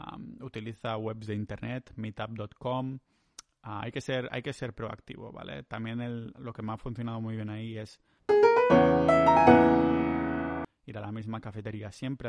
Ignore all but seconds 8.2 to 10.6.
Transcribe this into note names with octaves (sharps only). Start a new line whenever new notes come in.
G#4
A#4
B4
E2 C#3 E3 B3 C#5
E5
A#5
G#5
E2 C#3 E3 B3 F#5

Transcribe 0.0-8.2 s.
utiliza webs de internet, meetup.com. Ah, hay, que ser, hay que ser proactivo, ¿vale? También lo que me ha funcionado muy bien ahí es